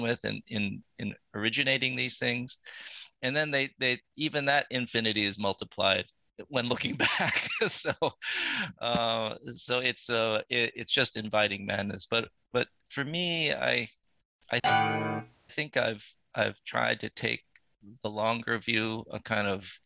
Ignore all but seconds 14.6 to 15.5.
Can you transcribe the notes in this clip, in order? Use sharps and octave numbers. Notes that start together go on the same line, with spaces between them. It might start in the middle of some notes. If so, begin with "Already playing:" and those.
A2 D#3 G4 F#5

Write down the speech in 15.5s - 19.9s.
think i've i've tried to take the longer view a kind of